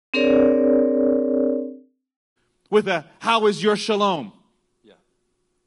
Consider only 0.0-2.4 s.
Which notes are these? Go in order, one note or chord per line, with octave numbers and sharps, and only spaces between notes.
C4 D4 G#4 A#4 C#5 D5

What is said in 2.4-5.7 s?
with a, how is your shalom? Yeah.